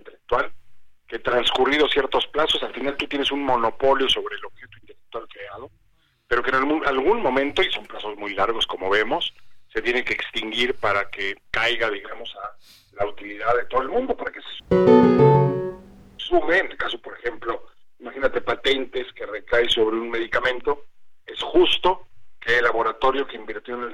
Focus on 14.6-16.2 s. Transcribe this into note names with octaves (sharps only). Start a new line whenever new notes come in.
F#3 B4
B3 A4
F#3 G#4
C#3 A4
F#3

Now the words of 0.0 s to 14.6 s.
intelectual, que transcurridos ciertos plazos, al final tú tienes un monopolio sobre el objeto intelectual creado, pero que en algún, momento, y son plazos muy largos como vemos, se tiene que extinguir para que caiga, digamos, a la utilidad de todo el mundo, para que se